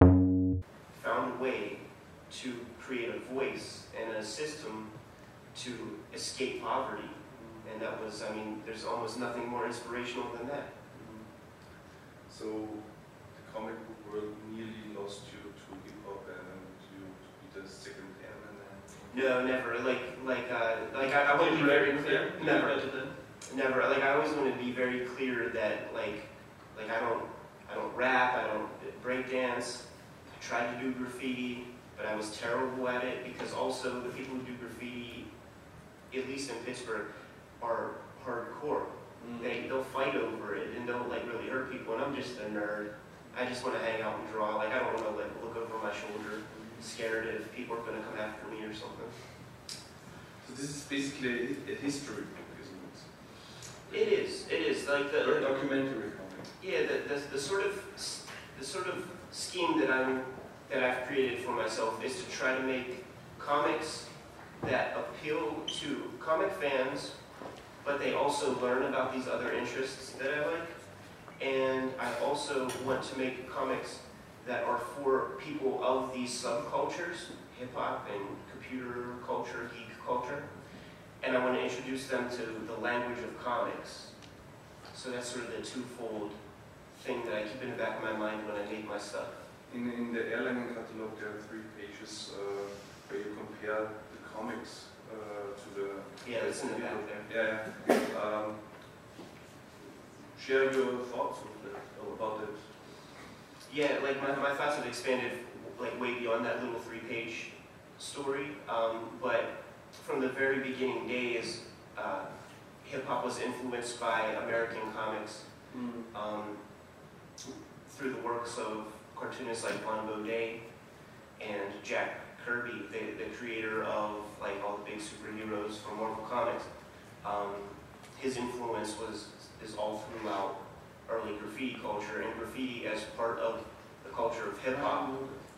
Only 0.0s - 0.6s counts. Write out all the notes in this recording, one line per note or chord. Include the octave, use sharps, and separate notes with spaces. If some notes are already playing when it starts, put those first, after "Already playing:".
F#2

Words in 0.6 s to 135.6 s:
found a way to create a voice and a system to escape poverty. And that was, I mean, there's almost nothing more inspirational than that. So the comic book world nearly lost you to hip hop to be the second element. No, never. Like, like, uh, like I, I want to be very clear. Never. Never. Like I always want to be very clear that like like I don't I don't rap, I don't break dance. I tried to do graffiti, but I was terrible at it because also the people who do graffiti, at least in Pittsburgh, are hardcore. They they'll fight over it and they'll like really hurt people and I'm just a nerd. I just want to hang out and draw. Like I don't want to like look over my shoulder, scared if people are gonna come after me or something. So this is basically a history book, isn't it? It is. It is like the Or a documentary comic. Yeah, the, the, the sort of the sort of scheme that I'm that I've created for myself is to try to make comics that appeal to comic fans, but they also learn about these other interests that I like. And I also want to make comics that are for people of these subcultures, hip hop and computer culture, geek culture. And I want to introduce them to the language of comics. So that's sort of the twofold thing that I keep in the back of my mind when I make my stuff. In, in the Erlangen catalog, there are three pages uh, where you compare the comics uh, to the. Yeah, that's in the back there. Yeah. yeah. Um, share your thoughts about it. Yeah, like my, my thoughts have expanded like way beyond that little three-page story. Um, but from the very beginning days, uh, hip hop was influenced by American comics um, through the works of cartoonists like Vaughn Bodé and Jack Kirby, the, the creator of like all the big superheroes from Marvel Comics. Um, his influence was is all throughout early graffiti culture, and graffiti as part of the culture of hip hop